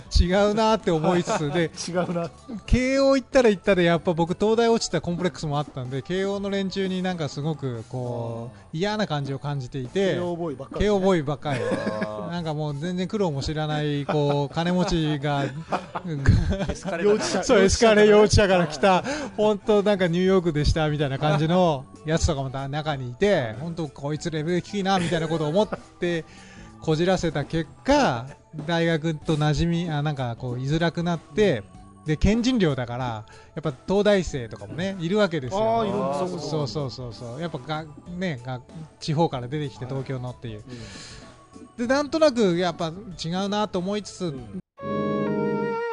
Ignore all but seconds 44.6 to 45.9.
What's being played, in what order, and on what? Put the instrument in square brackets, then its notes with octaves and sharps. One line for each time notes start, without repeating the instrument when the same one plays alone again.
[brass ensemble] G1 G2 D#3 G#3 [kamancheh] C#5
[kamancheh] A#4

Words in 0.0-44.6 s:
違うなって思いつつで違うな。慶応行ったら行ったでやっぱ僕東大落ちたコンプレックスもあったんで慶応の連中になんかすごくこう嫌な感じを感じていて慶応ボーイばっかり慶応ボーイばっかり。あなんかもう全然苦労も知らないこう金持ちが幼稚者そうエスカレ幼稚舎から来た本当なんかニューヨークでしたみたいな感じのやつとかも中にいて本当こいつレベル低いなみたいなことを思ってこじらせた結果大学と馴染みあなんかこう居づらくなってで県人寮だからやっぱ東大生とかもねいるわけですよ。ああいるんだ。あーそうそうそうそう。やっぱがねが地方から出てきて東京のっていう、でなんとなくやっぱ違うなと思いつつ、うん。